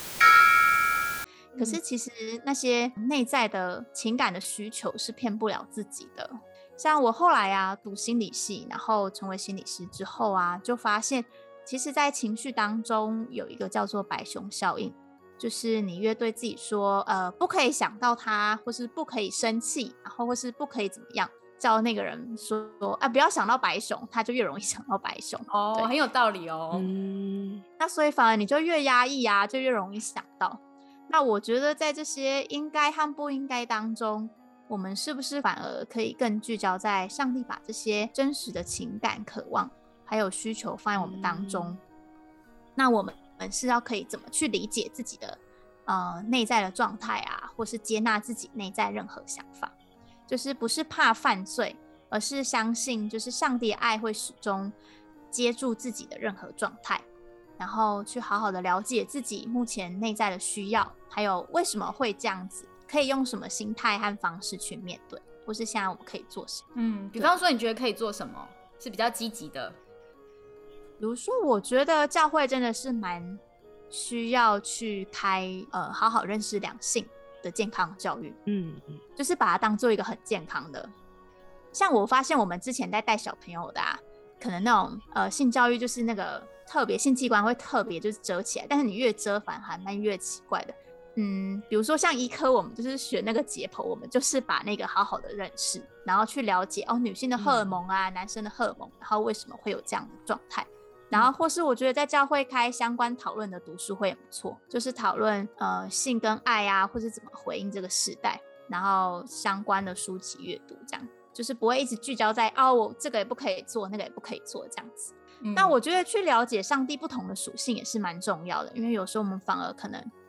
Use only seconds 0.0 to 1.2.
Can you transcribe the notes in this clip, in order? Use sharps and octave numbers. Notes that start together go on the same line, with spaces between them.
E6 F6 G#6 A#6 C#7 D7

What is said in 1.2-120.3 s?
可是其实那些内在的情感的需求是骗不了自己的。像我后来啊读心理系，然后成为心理师之后啊，就发现其实，在情绪当中有一个叫做白熊效应，就是你越对自己说，呃，不可以想到他，或是不可以生气，然后或是不可以怎么样，叫那个人说，啊，不要想到白熊，他就越容易 想到白熊。哦，很有道理哦。嗯，那所以反而你就越压抑啊，就越容易想到。那我觉得在这些应该和不应该当中，我们是不是反而可以更聚焦在上帝把这些真实的情感、渴望还有需求放在我们当中？那我们我们是要可以怎么去理解自己的呃内在的状态啊，或是接纳自己内在任何想法？就是不是怕犯罪，而是相信就是上帝的爱会始终接住自己的任何状态。然后去好好的了解自己目前内在的需要，还有为什么会这样子，可以用什么心态和方式去面对，或是现在我们可以做什么。嗯，比方说你觉得可以做什么是比较积极的？比如说，我觉得教会真的是蛮需要去开呃好好认识两性的健康教育，嗯嗯就是把它当做一个很健康的。像我发现我们之前在带小朋友的啊，可能那种呃性教育就是那个特别性器官会特别就是遮起来，但是你越遮反而还蛮越奇怪的。嗯，比如说像医科，我们就是学那个解剖，我们就是把那个好好的认识，然后去了解哦女性的荷尔蒙啊，男生的荷尔蒙，然后为什么会有这样的状态。然后或是我觉得在教会开相关讨论的读书会也不错，就是讨论呃性跟爱啊，或是怎么回应这个时代，然后相关的书籍阅读，这样就是不会一直聚焦在哦我这个也不可以做，那个也不可以做这样子。嗯那我觉得去了解上帝不同的属性也是蛮重要的，因为有时候我们反而可能